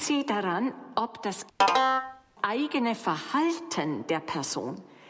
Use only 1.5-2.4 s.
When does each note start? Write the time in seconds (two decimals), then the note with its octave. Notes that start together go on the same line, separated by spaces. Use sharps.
1.60 G3
1.68 F3
1.75 C4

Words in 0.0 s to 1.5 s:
sie daran, ob das